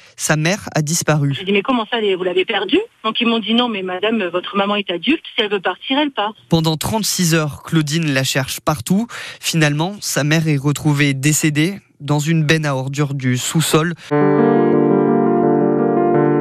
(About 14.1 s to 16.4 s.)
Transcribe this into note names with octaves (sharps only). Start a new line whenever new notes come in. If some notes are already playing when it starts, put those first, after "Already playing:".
Already playing: D3
G3
A#3
F4
D3
G3
A#3
F4
D3
G3
A#3
F4
D3